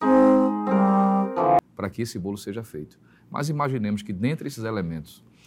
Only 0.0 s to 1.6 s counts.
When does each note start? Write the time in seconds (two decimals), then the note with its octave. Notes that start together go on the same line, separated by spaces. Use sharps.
0.01 G#3 C4 D#4
0.67 G3 C4 A#4
1.36 D3 E3 F3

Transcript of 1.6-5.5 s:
para que esse bolo seja feito. Mas imaginemos que dentre esses elementos